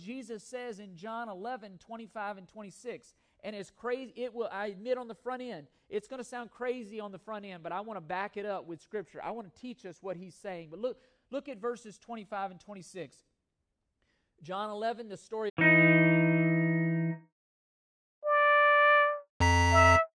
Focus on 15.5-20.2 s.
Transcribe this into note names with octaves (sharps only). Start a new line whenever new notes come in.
E3 D#4
D5
F2 A#5 B6
E5